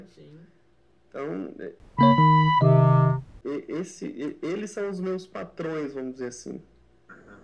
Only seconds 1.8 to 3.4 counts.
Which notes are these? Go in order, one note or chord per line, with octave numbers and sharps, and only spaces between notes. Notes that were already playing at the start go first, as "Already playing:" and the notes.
C#3 A#3 C#5 B5
D#3
C3 D#3 D#5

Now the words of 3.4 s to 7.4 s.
esse, eles são os meus patrões, vamos dizer assim.